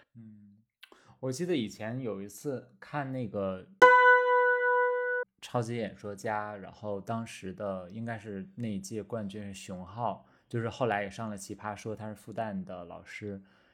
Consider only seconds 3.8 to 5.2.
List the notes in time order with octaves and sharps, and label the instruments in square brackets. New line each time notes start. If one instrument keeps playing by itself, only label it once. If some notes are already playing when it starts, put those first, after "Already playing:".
[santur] B4